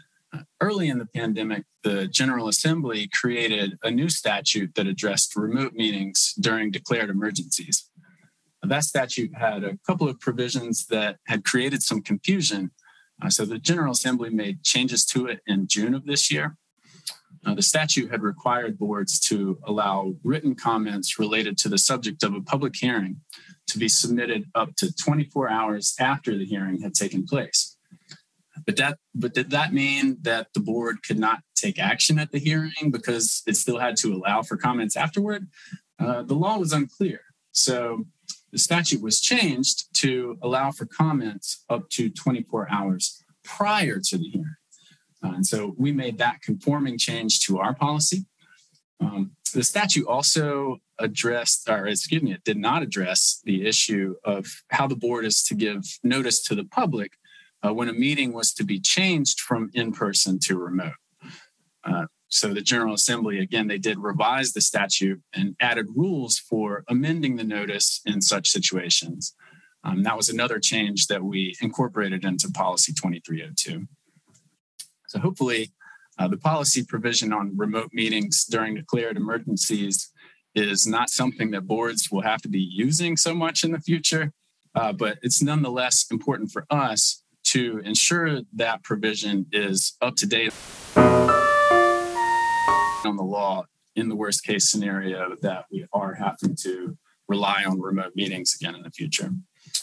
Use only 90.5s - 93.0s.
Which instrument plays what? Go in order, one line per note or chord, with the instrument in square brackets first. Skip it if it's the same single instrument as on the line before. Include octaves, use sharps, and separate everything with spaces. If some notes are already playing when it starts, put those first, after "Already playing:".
[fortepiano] F2 B2
[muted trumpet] D5 [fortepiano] E6
[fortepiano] F4
[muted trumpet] A#5
[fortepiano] C#6